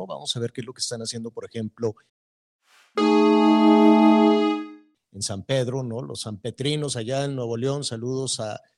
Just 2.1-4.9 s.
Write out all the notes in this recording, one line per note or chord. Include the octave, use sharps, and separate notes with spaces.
A3 D#4 G#4